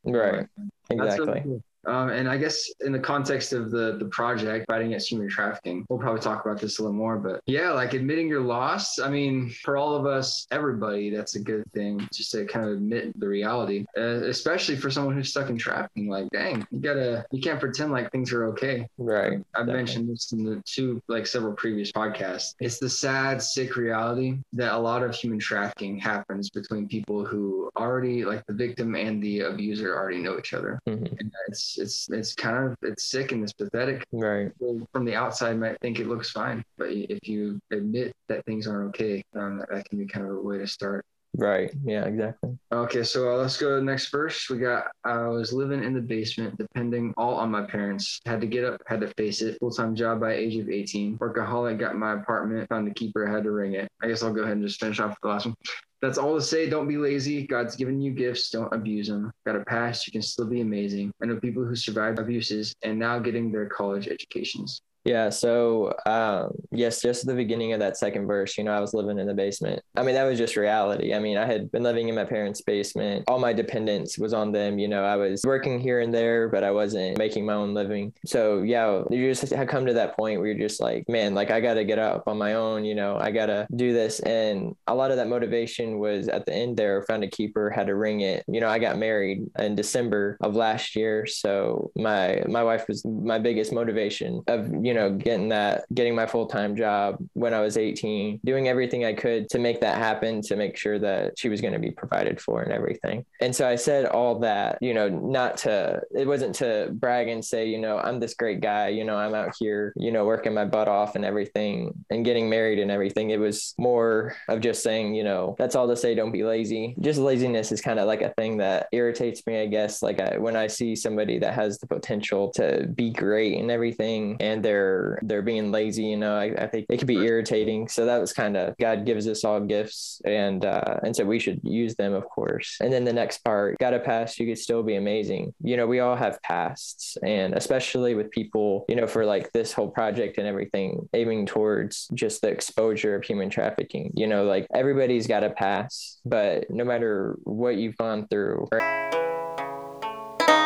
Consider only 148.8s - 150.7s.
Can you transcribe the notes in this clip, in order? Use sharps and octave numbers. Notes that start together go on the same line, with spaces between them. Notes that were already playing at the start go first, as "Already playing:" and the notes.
Already playing: C#3 E4
E3
C#3
A3
E4
C#3 D#4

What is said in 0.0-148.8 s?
Right. Exactly. Um, and I guess in the context of the the project fighting against human trafficking, we'll probably talk about this a little more. But yeah, like admitting your loss. I mean, for all of us, everybody, that's a good thing. Just to kind of admit the reality, uh, especially for someone who's stuck in trafficking. Like, dang, you gotta, you can't pretend like things are okay. Right. I've definitely. mentioned this in the two, like several previous podcasts. It's the sad, sick reality that a lot of human trafficking happens between people who already, like the victim and the abuser, already know each other. Mm-hmm. And it's it's it's kind of it's sick and it's pathetic. Right. From the outside, might think it looks fine, but if you admit that things aren't okay, um, that can be kind of a way to start. Right. Yeah, exactly. Okay, so uh, let's go to the next verse. We got I was living in the basement, depending all on my parents. Had to get up, had to face it. Full time job by age of 18. Workaholic, got my apartment, found the keeper, had to ring it. I guess I'll go ahead and just finish off the last one. That's all to say. Don't be lazy. God's given you gifts. Don't abuse them. Got a past. You can still be amazing. I know people who survived abuses and now getting their college educations. Yeah. So, um, yes, just at the beginning of that second verse, you know, I was living in the basement. I mean, that was just reality. I mean, I had been living in my parents' basement. All my dependence was on them. You know, I was working here and there, but I wasn't making my own living. So, yeah, you just had come to that point where you're just like, man, like I got to get up on my own. You know, I got to do this. And a lot of that motivation was at the end there, found a keeper, had to ring it. You know, I got married in December of last year. So, my, my wife was my biggest motivation of, you you know, getting that, getting my full time job when I was 18, doing everything I could to make that happen, to make sure that she was going to be provided for and everything. And so I said all that, you know, not to, it wasn't to brag and say, you know, I'm this great guy, you know, I'm out here, you know, working my butt off and everything and getting married and everything. It was more of just saying, you know, that's all to say, don't be lazy. Just laziness is kind of like a thing that irritates me, I guess. Like I, when I see somebody that has the potential to be great and everything and they're they're they're being lazy. You know, I, I think it could be irritating. So that was kind of God gives us all gifts, and uh, and so we should use them, of course. And then the next part, got a past, you could still be amazing. You know, we all have pasts, and especially with people, you know, for like this whole project and everything, aiming towards just the exposure of human trafficking. You know, like everybody's got a past, but no matter what you've gone through or